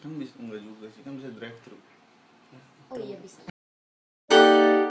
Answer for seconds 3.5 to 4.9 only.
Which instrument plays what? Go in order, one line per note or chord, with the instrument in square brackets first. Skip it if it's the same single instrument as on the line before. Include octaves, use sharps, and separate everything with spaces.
[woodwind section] A#3 D#4 D5 [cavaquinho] G4 A4 F#5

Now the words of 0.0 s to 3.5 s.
kan bisa enggak juga sih kan bisa drive thru Oh iya bisa.